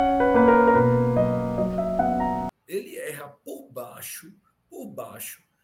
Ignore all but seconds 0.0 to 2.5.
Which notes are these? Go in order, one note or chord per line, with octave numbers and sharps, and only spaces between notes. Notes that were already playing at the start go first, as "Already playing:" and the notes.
Already playing: C#4 F#5
B4
A#3 B4
A#4
A#4
B2 B4
F#3 D#5
F#3 D#5
E5
B3 F#5
A#5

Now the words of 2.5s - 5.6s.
Ele erra por baixo, por baixo,